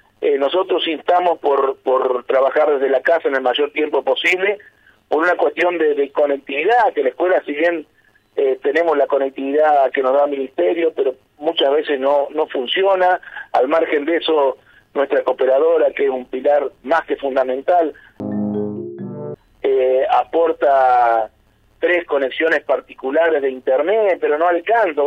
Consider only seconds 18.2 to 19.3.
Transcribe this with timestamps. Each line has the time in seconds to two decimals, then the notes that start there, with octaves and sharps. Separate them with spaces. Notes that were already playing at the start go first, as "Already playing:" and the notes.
Already playing: G#2 C3 C4
18.32 G#3
18.54 G#4
18.76 F4
18.99 B2 D3 G3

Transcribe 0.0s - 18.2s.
Eh, nosotros instamos por, por trabajar desde la casa en el mayor tiempo posible, por una cuestión de, de conectividad, que la escuela, si bien eh, tenemos la conectividad que nos da el ministerio, pero muchas veces no, no funciona. Al margen de eso, nuestra cooperadora, que es un pilar más que fundamental,